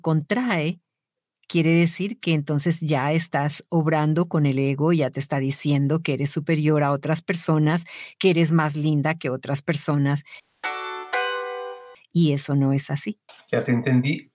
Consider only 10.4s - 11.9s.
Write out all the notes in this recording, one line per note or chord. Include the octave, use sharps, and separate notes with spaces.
D4 F#4 A4
G4 B4 F#5 C6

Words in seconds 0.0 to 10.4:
contrae, quiere decir que entonces ya estás obrando con el ego, ya te está diciendo que eres superior a otras personas, que eres más linda que otras personas,